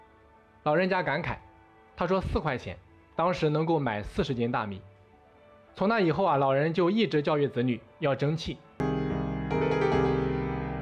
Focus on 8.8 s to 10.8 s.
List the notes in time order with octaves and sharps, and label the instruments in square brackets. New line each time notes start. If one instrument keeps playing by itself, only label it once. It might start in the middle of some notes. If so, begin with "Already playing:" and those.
Already playing: [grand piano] C2 C3 D#3 G#4
C2 C3 D#3
C2 C3 D#3 G#4 A#4
A4 B4
G#4 A#4
G4 A4
C2 C3 D#3 G#4
G#4